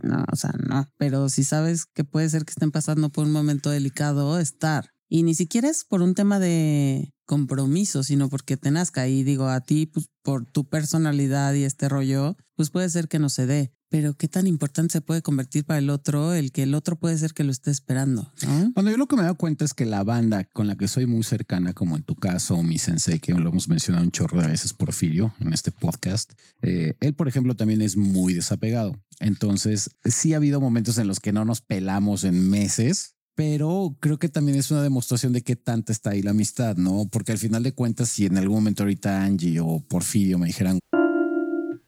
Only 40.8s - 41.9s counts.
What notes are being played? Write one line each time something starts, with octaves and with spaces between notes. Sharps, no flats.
D4 E4 F4 F6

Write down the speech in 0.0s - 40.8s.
no, o sea, no. Pero si sabes que puede ser que estén pasando por un momento delicado, estar. Y ni siquiera es por un tema de compromiso, sino porque te nazca. Y digo, a ti, pues por tu personalidad y este rollo, pues puede ser que no se dé. Pero qué tan importante se puede convertir para el otro, el que el otro puede ser que lo esté esperando. Cuando yo lo que me doy cuenta es que la banda con la que soy muy cercana, como en tu caso, mi sensei, que lo hemos mencionado un chorro de veces, Porfirio, en este podcast, eh, él, por ejemplo, también es muy desapegado. Entonces, sí ha habido momentos en los que no nos pelamos en meses, pero creo que también es una demostración de qué tanta está ahí la amistad, ¿no? Porque al final de cuentas, si en algún momento ahorita Angie o Porfirio me dijeran,